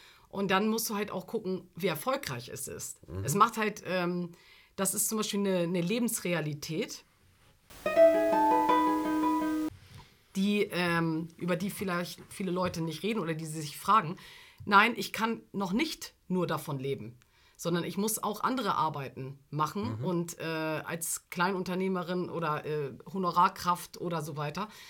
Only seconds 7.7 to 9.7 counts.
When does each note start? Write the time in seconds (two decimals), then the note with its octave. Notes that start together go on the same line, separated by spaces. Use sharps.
7.86 D#5
7.96 D#4 E5
8.14 G#4
8.32 D#4 A5
8.51 B4
8.69 D#4 B4
8.87 G#4
9.05 D#4
9.23 B4
9.41 D#4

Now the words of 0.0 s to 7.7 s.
und dann musst du halt auch gucken, wie erfolgreich es ist. Mhm. Es macht halt, ähm, das ist zum Beispiel eine, eine Lebensrealität,